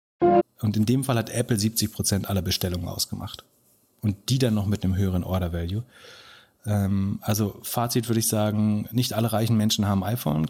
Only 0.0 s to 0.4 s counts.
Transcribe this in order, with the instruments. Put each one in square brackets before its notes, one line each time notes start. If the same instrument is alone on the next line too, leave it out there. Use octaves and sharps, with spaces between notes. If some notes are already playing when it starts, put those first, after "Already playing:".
[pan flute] G3 [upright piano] F4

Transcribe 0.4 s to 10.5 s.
Und in dem Fall hat Apple 70 Prozent aller Bestellungen ausgemacht. Und die dann noch mit einem höheren Order Value. Ähm, also Fazit würde ich sagen, nicht alle reichen Menschen haben iPhone.